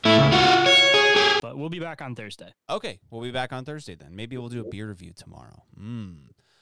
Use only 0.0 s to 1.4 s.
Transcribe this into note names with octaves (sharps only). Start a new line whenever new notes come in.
A3 E4
C#2
F4 F#4
C#5
G#4
G4 G#4